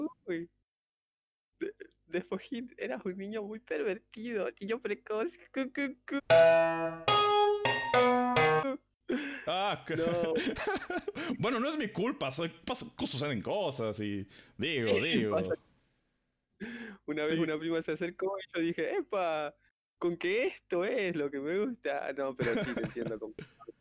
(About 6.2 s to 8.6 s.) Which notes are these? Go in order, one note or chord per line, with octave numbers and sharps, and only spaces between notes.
E3
G#4
A#5
B3
D#3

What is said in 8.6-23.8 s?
Ah, no. bueno, no es mi culpa, soy, suceden cosas y digo, digo. Una vez una prima se acercó y yo dije, epa, con que esto es lo que me gusta. No, pero sí te entiendo.